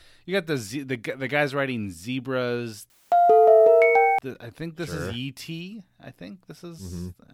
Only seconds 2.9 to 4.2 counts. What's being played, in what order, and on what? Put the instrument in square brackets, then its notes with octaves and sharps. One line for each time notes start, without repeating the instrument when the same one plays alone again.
[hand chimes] F5
A4
E5
A#4
C#7
G5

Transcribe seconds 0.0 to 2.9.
You got the ze- the the guys riding zebras.